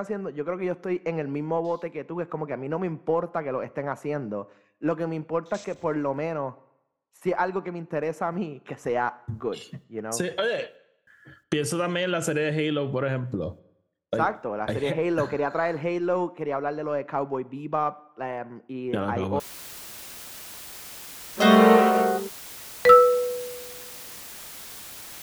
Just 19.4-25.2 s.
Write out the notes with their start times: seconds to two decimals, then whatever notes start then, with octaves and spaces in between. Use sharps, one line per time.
21.40 G3 A3 F#4 A#4 C5 D#5
22.85 B4 E6